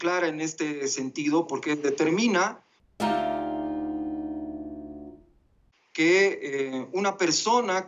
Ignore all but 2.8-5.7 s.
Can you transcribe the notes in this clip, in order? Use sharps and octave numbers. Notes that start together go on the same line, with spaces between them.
D2 D#4 F4 G4 D5 E5